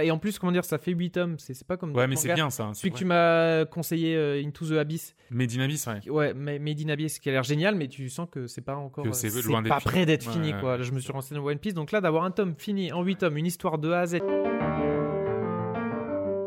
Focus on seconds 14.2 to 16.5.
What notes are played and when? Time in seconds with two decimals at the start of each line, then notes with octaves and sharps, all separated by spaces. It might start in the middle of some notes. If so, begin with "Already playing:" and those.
Already playing: G3
14.28 D4
14.44 A#3
14.60 D#2
14.77 D3
14.93 D#2
15.10 G3
15.26 A2
15.42 F3
15.58 A2
15.75 A#3
15.91 G1
16.08 G2
16.24 G3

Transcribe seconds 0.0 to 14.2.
Et en plus, comment dire, ça fait 8 tomes. C'est, pas comme. Ouais, mais c'est bien ça. hein, Celui que tu m'as conseillé, euh, Into the Abyss. Made in Abyss, ouais. Ouais, mais Made in Abyss, qui a l'air génial, mais tu sens que c'est pas encore. Que euh, c'est c'est loin d'être pas prêt d'être Ouais, fini, ouais. quoi. Là, je me suis renseigné dans One Piece. Donc là, d'avoir un tome fini en 8 tomes, une histoire de A à Z